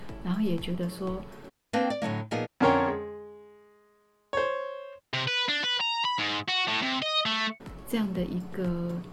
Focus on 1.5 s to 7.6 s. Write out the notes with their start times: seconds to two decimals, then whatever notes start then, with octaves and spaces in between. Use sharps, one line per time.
1.73 A#3 C4 D4 B4 G5
1.90 D5
2.02 A2 D3 F#3 A#3
2.31 A#2 F3 A#3 B3 D#4 G#4
2.60 F2 D3 C#4 A#4 C#5 G5
2.87 G#3
4.33 C5 C#5
5.14 C3
5.28 B4
5.49 D4
5.64 B4
5.81 A#5
6.05 B5
6.19 G#2
6.49 F#4
6.68 A2
6.82 C3
7.02 D#5
7.26 A3